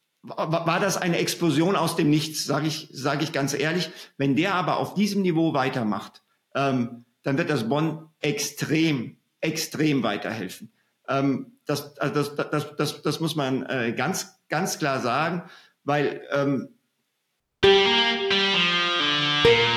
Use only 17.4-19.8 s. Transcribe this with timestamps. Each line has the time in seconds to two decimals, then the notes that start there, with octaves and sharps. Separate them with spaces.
17.64 G3 G4
17.86 A#3
18.31 G3
18.54 F3
19.00 D3
19.45 A#2 A#4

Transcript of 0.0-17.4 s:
war das eine Explosion aus dem Nichts, sage ich, sag ich ganz ehrlich. Wenn der aber auf diesem Niveau weitermacht, ähm, dann wird das Bonn extrem, extrem weiterhelfen. Ähm, das, also das, das, das, das muss man äh, ganz, ganz klar sagen, weil ähm,